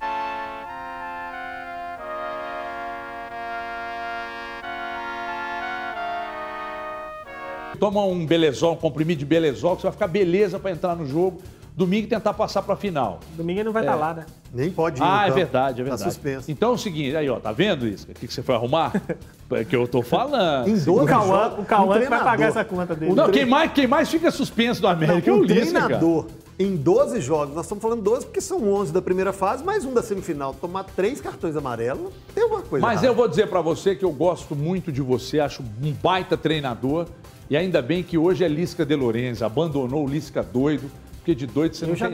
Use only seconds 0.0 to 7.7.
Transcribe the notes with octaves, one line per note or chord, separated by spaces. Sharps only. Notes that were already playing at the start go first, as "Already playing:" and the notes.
Already playing: A3 C#4 F4 A5
C4 F4 A#5
A5
F#5
F5
A#3 C#4 F4 D#5
F5
A#3 C#4 F4
A#3 C#4 F4 F#5
A#5
A5
F#5
A3 D#4 F#4 F5
D#5
A#3 D#4 F#4 C#5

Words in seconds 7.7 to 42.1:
Toma um belezol, um comprimido de belezol, que você vai ficar beleza para entrar no jogo. domingo tentar passar pra final. Domingo ele não vai estar É. lá, né? Nem pode ir. Ah, é então. verdade, é Tá verdade. suspenso. Então é o seguinte, aí ó, tá vendo isso? O que que você foi arrumar? É que eu tô falando. Em O 12 Cauã, o Cauã um vai treinador- pagar essa conta dele. Não, quem mais, quem mais fica suspenso do América é um o Lisca, cara. Em 12 jogos, nós estamos falando 12 porque são 11 da primeira fase, mais um da semifinal, tomar três cartões amarelos, tem uma coisa Mas errada. eu vou dizer pra você que eu gosto muito de você, acho um baita treinador. E ainda bem que hoje é Lisca de Lorenzo, abandonou o Lisca doido, porque de doido você Eu não já tem